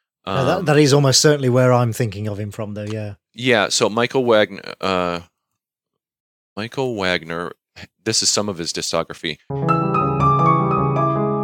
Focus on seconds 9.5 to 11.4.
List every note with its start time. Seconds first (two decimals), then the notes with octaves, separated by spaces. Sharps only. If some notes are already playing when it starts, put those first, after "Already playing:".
Already playing: C#3
9.62 E3
9.69 E6
9.81 G3
9.94 D#6
10.01 C#3
10.19 C#3 D6
10.39 E3 D6
10.46 C#6
10.59 G3
10.71 D#6
10.77 C#3
10.96 E4 D6
11.16 G#3